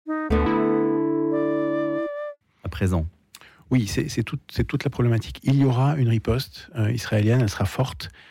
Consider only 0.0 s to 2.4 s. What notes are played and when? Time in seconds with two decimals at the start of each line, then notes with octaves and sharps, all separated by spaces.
0.07 D#4
0.30 D2 D3 A3 B3
0.46 E4
1.31 D5